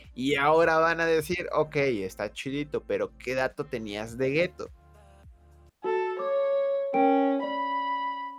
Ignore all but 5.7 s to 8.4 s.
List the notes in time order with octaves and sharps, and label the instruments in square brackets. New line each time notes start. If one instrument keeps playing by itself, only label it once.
[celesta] F#4 [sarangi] A4
[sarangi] C#5 [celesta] D6
[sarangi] C#4 [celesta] A#4 G5 D7
[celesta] D5 [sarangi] B5